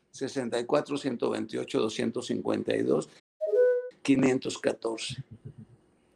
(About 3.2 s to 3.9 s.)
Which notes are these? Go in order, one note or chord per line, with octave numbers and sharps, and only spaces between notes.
D#5
G#4
B4